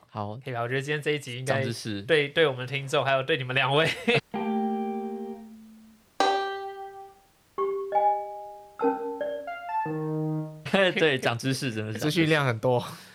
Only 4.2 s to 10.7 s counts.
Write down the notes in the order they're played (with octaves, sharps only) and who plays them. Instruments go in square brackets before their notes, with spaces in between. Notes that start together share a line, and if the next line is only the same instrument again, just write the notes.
[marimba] A3 [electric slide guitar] A#3 G4
[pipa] G4
[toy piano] G4 C#6
D#5 G#5
C#4 A#4 A5 E6
D5
[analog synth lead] F5
A5
D#3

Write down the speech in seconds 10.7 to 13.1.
对，讲知识真的是资讯量很多，